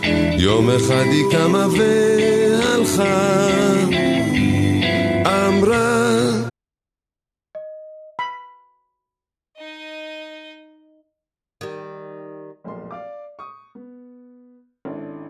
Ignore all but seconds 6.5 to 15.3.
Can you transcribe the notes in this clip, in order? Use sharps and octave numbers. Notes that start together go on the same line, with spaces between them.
D#5
B5
D#4 D#5
D#3 G3
F1 B1 A#2 G#3 C6
D5 F5 D6
C#6 D#6
B3
G#1 C#4 D4 E4 A4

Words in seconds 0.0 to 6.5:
יום אחד היא קמה והלכה. אמרה,